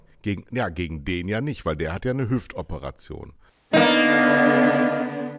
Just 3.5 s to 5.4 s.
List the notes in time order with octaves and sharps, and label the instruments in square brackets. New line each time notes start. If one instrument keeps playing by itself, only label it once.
[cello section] D3 B3 D4 [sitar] A#3 D#4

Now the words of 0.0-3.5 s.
gegen, ja, gegen den ja nicht, weil der hat ja eine Hüftoperation.